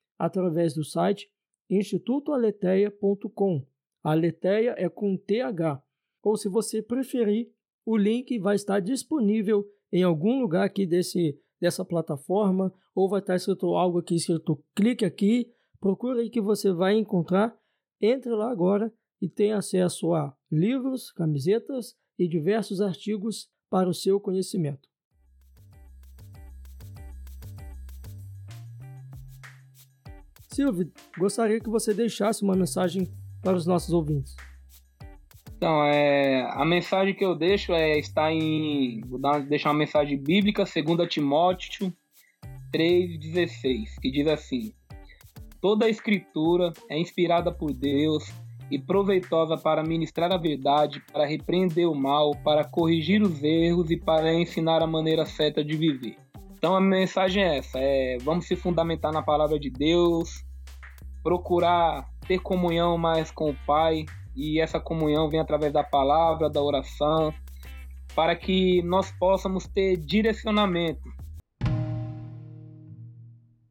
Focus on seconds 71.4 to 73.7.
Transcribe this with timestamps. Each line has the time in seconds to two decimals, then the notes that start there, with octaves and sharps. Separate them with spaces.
71.61 A#2 D#3